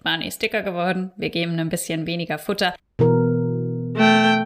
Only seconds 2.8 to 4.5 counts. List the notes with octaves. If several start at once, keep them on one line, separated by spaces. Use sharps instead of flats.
B2 E3 A#4
A3 G5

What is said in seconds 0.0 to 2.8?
Barney ist dicker geworden, wir geben ein bisschen weniger Futter.